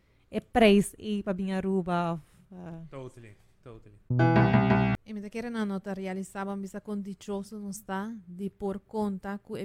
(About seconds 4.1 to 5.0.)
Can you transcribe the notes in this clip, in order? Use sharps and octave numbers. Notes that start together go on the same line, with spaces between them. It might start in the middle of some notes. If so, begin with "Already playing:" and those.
Already playing: B2
E3
C2
C2
C2